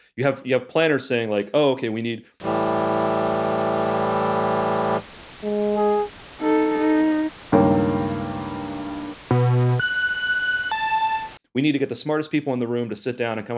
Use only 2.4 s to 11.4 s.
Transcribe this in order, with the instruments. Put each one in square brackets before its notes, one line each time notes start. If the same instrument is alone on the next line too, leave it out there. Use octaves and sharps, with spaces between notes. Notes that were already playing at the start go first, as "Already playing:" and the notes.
[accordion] A2 E3 G3
[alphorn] G#3
[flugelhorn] G#4
[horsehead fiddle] D#4 A4
D#4
[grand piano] C#2 G2 D#3 A#3 C#5 G5
[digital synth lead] B2
F#6
A5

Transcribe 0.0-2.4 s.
You have you have planners saying like, "Oh, okay, we need